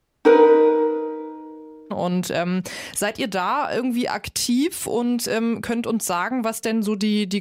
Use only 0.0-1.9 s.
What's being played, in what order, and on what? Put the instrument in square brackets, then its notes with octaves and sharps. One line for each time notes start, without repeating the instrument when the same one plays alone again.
[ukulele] D#4 A#4 B4